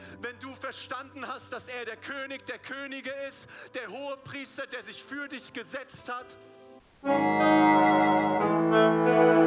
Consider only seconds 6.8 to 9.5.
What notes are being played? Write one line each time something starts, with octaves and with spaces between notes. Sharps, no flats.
G#2 D#3 F#3 C#4
D#4
A2 E3 G#3
A3
B3